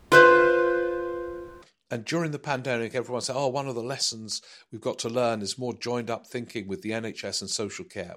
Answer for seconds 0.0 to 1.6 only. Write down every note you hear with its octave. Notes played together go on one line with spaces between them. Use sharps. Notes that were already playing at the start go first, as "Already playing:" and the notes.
F4 B4 C5